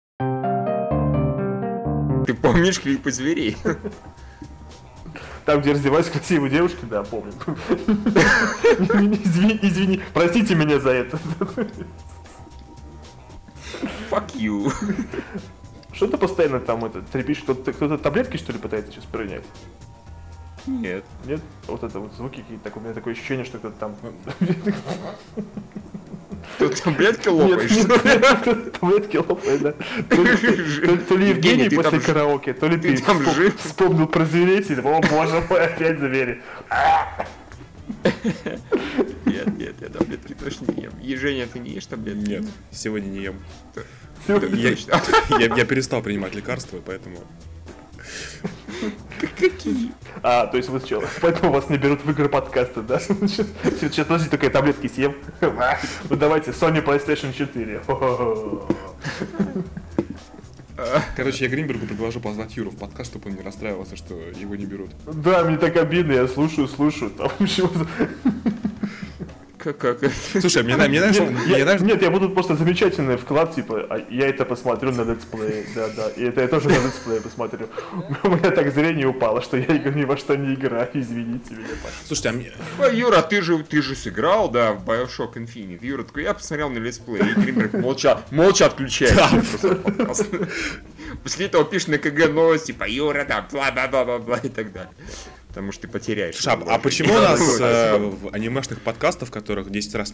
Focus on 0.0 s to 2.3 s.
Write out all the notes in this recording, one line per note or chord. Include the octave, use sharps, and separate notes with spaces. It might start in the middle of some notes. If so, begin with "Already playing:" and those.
C3 G5
G3 F5
A#3 D#5
D2 C5
C3 D5
G3
A#3
D2
C3